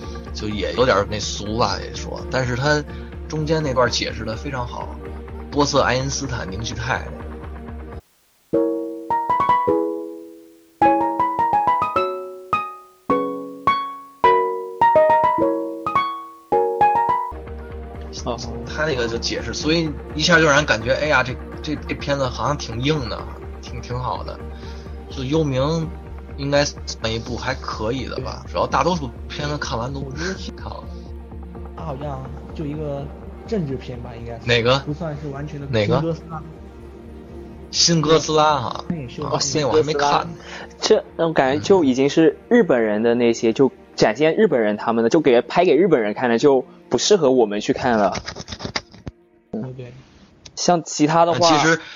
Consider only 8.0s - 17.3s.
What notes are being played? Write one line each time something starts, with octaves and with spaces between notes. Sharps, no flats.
E4 A#4 C#5
A#5
B5
C#6
B5
E4 G#4 B4
E4 G#4 C#5 G#5
A#5
B5
A#5
G#5
B5
D#6
F#4 C#5 E6
D#6
C#4 G#4 B4 C#6
C#6
F#4 A#4 C#5 B5
A#5
D#5
A#5
B5
E4 A#4 C#5
D#6
C#6
F#4 A#4 C#5 G#5
G#5
A#5
B5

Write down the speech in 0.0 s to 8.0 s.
就也有点那俗吧也说，但是它中间那段解释的非常好。波色爱因斯坦凝聚态，